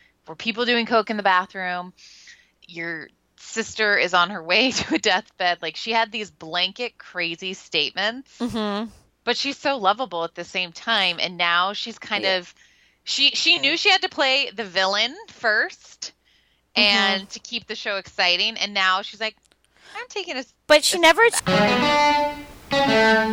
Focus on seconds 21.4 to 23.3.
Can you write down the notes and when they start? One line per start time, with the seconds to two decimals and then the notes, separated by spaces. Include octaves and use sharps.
21.48 F#3
21.53 G#3
21.67 B3
21.82 D4
22.72 C#4
22.88 A3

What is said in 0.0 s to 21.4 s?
Were people doing coke in the bathroom? Your sister is on her way to a deathbed. Like she had these blanket crazy statements. Mm-hmm. But she's so lovable at the same time. And now she's kind Yeah. of she she knew she had to play the villain 1st mm-hmm. and to keep the show exciting. And now she's like, I'm taking a But she a never back.